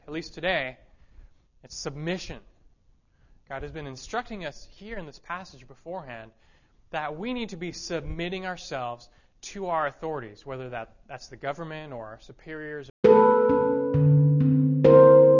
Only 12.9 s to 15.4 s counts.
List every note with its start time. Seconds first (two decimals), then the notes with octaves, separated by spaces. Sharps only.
13.04 A3 A4 B4
13.49 C#4
13.94 D3
14.41 C4
14.85 E4 A#4 C5